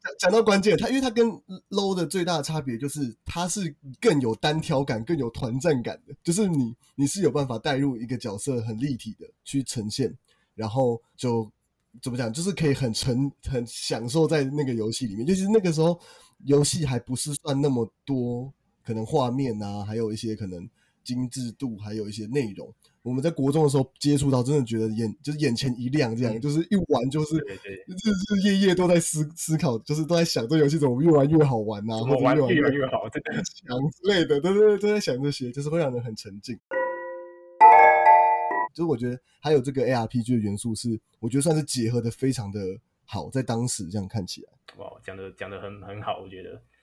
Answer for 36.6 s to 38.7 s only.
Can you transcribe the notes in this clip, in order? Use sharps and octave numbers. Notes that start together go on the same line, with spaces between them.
F4 C5
F4 A#4 F5 A5
D#5 G5
D5
D#5
F5 A5
F4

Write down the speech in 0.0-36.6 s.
讲到关键。它因为它跟 Low 的最大的差别就是，它是更有单挑感、更有团战感的，就是你你是有办法带入一个角色很立体的去呈现，然后就。怎么讲？就是可以很沉、很享受在那个游戏里面。尤其是那个时候，游戏还不是算那么多，可能画面啊，还有一些可能精致度，还有一些内容。我们在国中的时候接触到，真的觉得眼就是眼前一亮，这样就是一玩就是日日夜夜都在思思考，就是都在想这游戏怎么越玩越好玩啊，或者越玩越越好，这个强之类的，对对对，都在想这些，就是会让人很沉浸。